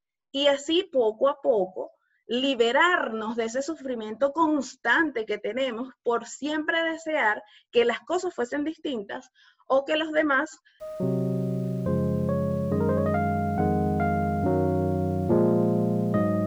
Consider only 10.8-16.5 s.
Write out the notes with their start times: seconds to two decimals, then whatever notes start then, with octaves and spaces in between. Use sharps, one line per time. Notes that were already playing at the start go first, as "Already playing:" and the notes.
Already playing: D#5
11.00 C3 F#3
11.86 F#2 C#3 F3 G#3 C5
12.29 C#5
12.72 F#2 D#3 G#3 D#5
12.81 A#4
12.89 C5
12.97 C#5
13.06 D#5
13.14 F5
13.57 F2 D#3 G#3 F#5
14.00 F5
14.42 F#2 D#3 F#3
15.29 A#2 F3 G#3
16.14 G#2 F#3 D#5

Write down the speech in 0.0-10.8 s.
y así poco a poco liberarnos de ese sufrimiento constante que tenemos por siempre desear que las cosas fuesen distintas o que los demás